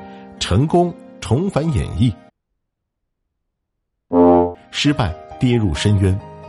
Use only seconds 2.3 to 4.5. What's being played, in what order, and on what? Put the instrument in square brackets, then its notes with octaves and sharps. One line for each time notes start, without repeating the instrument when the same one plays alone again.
[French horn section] F2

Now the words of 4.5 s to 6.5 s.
失败跌入深渊。